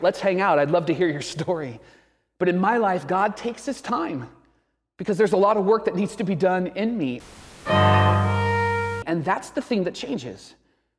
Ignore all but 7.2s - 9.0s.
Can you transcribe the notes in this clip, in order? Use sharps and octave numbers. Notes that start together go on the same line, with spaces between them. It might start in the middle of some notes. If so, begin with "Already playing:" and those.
G2 D3 F3 D#5
A#4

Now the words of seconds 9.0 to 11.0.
And that's the thing that changes